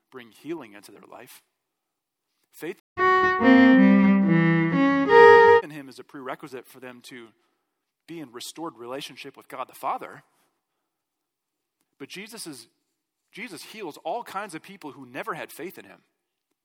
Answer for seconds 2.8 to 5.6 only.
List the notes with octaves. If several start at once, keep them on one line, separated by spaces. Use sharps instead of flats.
F#4
A#3 C4
G3
E3
C#4
G#4 A#4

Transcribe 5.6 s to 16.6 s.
in him is a prerequisite for them to be in restored relationship with God the Father. But Jesus, is, Jesus heals all kinds of people who never had faith in him.